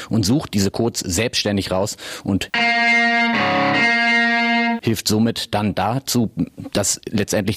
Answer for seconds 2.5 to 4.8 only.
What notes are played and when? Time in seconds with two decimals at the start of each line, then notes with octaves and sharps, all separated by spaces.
2.55 A#3
3.34 G#2 C#3
3.74 A#3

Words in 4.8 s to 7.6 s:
hilft somit dann dazu, dass letztendlich